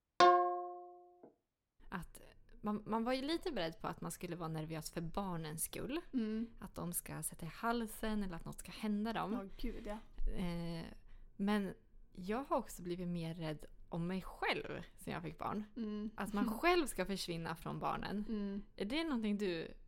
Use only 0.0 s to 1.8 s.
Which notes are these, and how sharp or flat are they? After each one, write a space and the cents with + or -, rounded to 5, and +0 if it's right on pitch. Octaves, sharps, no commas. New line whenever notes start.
F4 +25 C#5 -45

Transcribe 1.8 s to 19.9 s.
att man, man var ju lite beredd på att man skulle vara nervös för barnens skull. Mm. Att de ska sätta i halsen eller att något ska hända dem. Ja, gud ja. Eh, men jag har också blivit mer rädd om mig själv sen jag fick barn. Mm. Att man själv ska försvinna från barnen. Mm. Är det någonting du